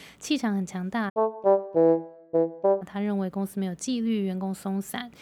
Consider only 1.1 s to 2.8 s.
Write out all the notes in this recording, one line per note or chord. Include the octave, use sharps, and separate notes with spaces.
A3
G3
E3
E3
G3